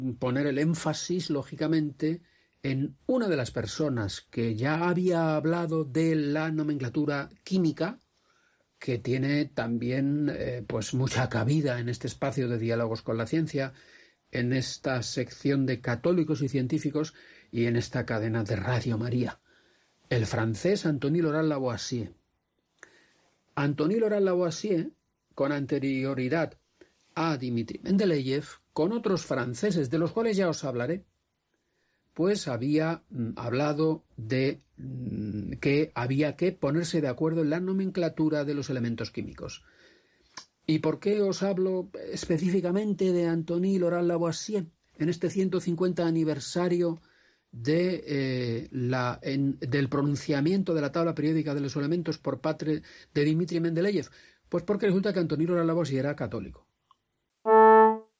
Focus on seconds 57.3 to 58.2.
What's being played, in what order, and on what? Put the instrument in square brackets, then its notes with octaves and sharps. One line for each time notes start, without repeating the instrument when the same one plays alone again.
[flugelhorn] A3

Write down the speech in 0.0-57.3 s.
poner el énfasis, lógicamente, en una de las personas que ya había hablado de la nomenclatura química, que tiene también eh, pues mucha cabida en este espacio de diálogos con la ciencia, en esta sección de católicos y científicos y en esta cadena de Radio María. El francés Anthony Laurent Lavoisier. Anthony Laurent Lavoisier con anterioridad a Dmitri Mendeleev con otros franceses, de los cuales ya os hablaré, pues había mm, hablado de mm, que había que ponerse de acuerdo en la nomenclatura de los elementos químicos. ¿Y por qué os hablo específicamente de Antony Laurent Lavoisier en este 150 aniversario eh, del pronunciamiento de la tabla periódica de los elementos por parte de Dmitri Mendeleev? Pues porque resulta que Laurent Lavoisier era católico.